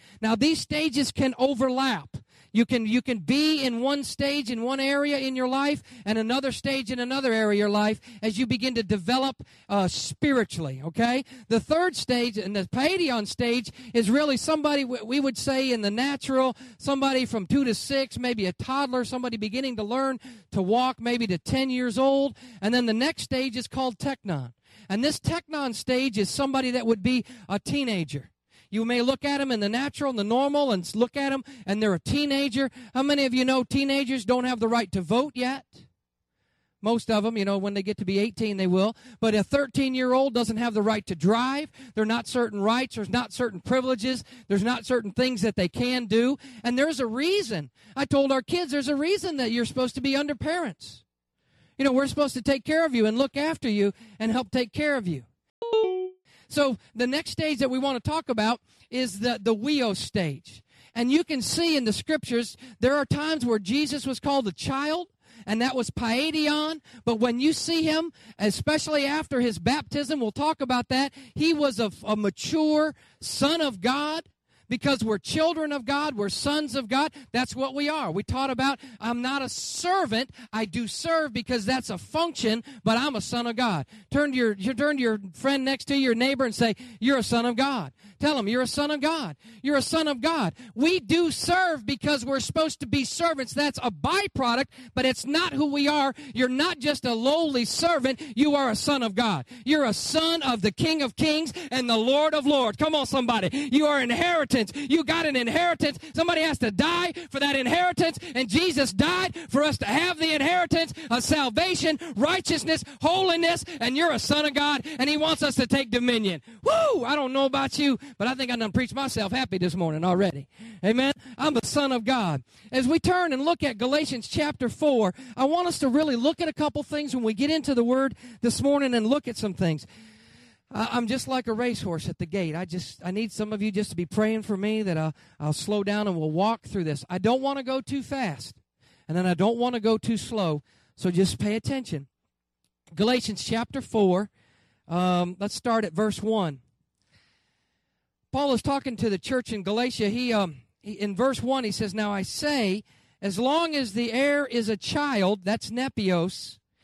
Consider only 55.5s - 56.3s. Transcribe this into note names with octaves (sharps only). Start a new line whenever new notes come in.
A#4
A4
F#4